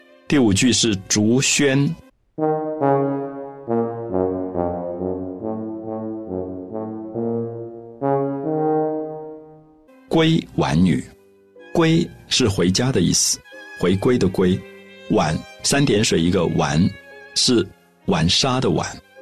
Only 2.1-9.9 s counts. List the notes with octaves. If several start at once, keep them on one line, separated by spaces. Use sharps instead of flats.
D#3
C#3
A#2
F#2
F2
F#2
A2
A2
F#2
A2
A#2
C#3
D#3